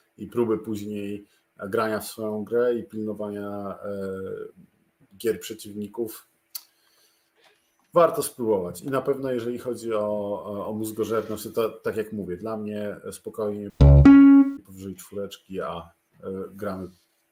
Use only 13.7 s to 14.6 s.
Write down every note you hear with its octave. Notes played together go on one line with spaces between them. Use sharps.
C#2
C#4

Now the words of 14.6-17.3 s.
powyżej czwóreczki, a y, gramy